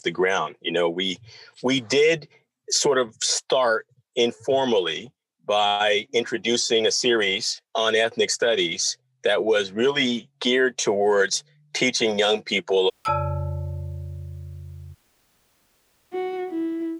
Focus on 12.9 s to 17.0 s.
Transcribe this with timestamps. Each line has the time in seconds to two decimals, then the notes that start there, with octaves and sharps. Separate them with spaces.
13.05 F2 C#3 D5 A5 E6
16.13 F#4
16.49 E4